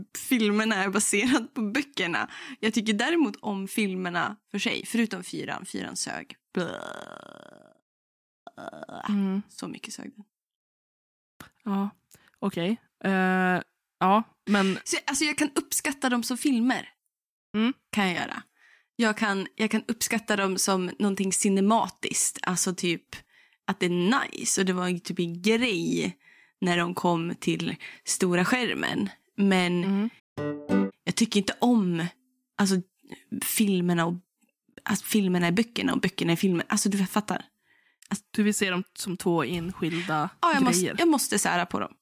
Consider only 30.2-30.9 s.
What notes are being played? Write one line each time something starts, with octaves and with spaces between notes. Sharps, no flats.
D3
G3 B3 D4